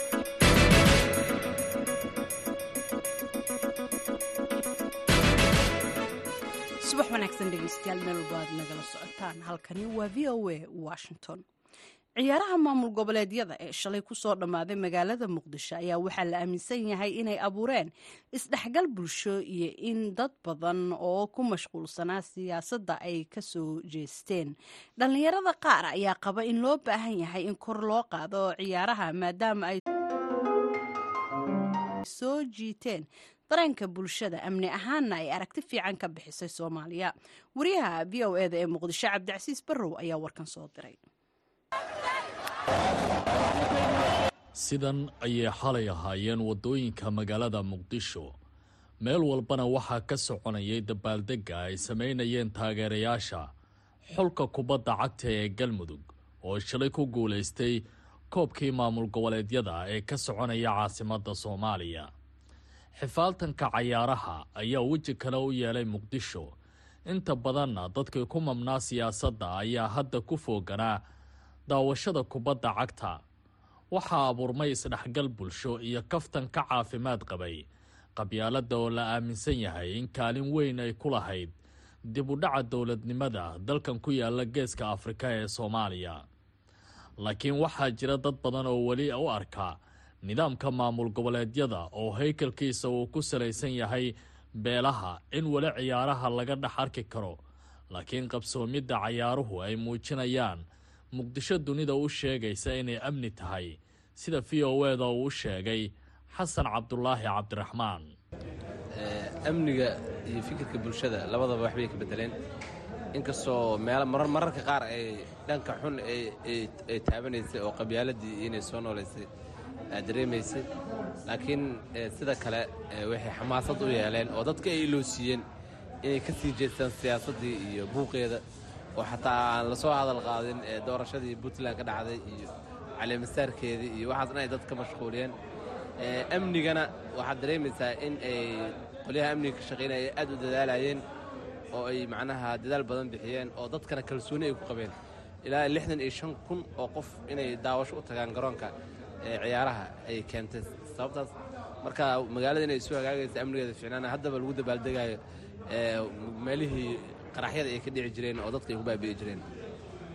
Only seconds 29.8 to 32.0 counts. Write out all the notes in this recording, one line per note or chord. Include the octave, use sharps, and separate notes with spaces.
F4
C4
B3
G#4
C7
D#6
C6
C#3
G3
A#5
G2